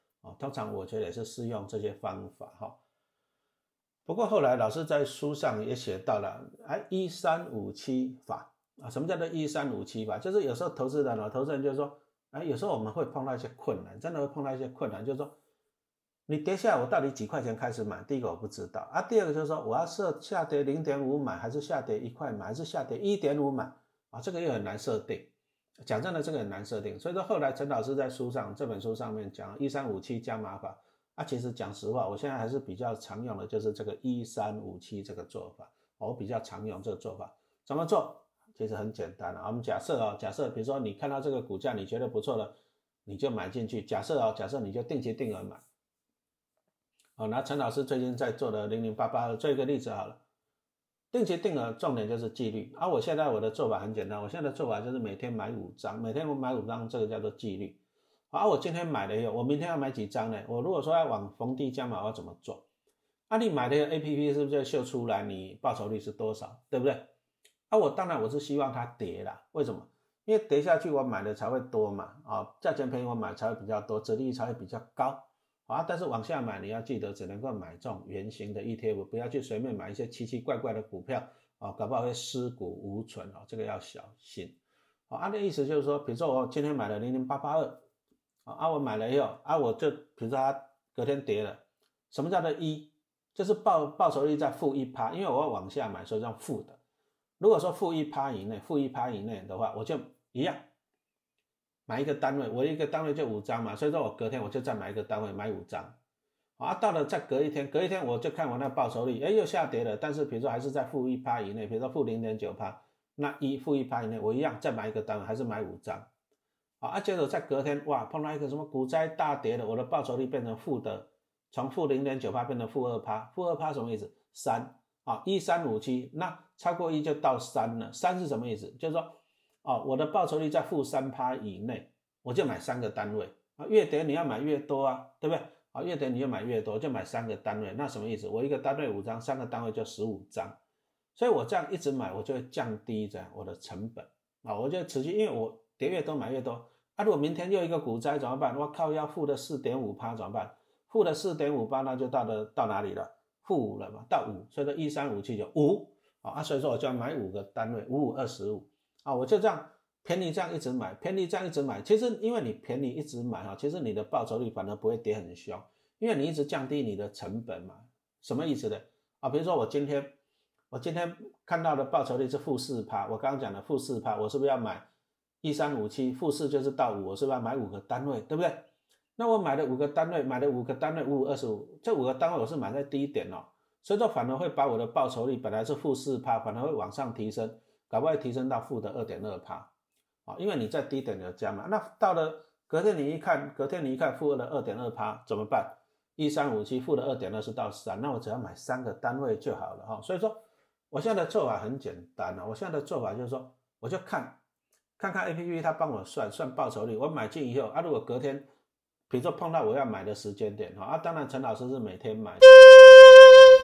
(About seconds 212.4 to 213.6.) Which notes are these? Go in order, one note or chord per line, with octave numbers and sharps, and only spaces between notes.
C5